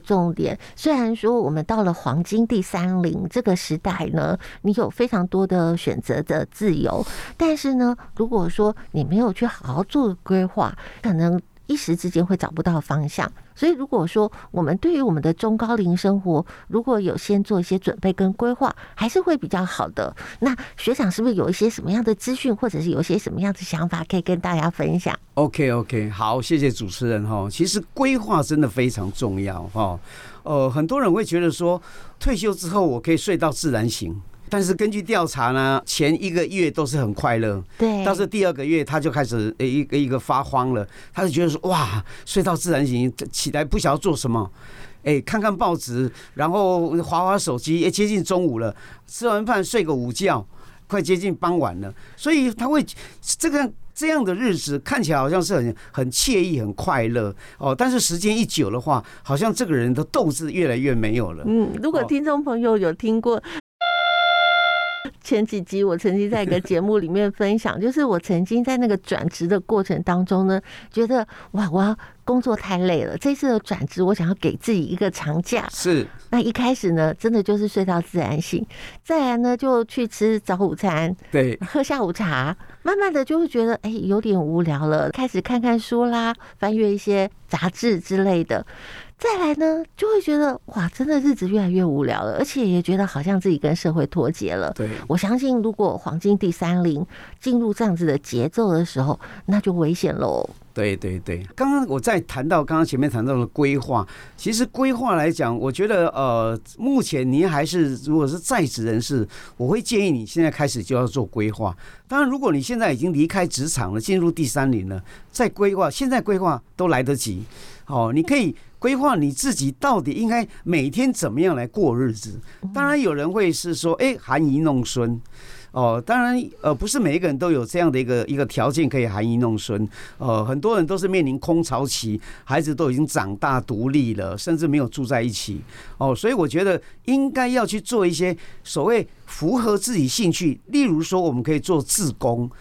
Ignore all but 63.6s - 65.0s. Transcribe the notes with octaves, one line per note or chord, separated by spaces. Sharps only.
F5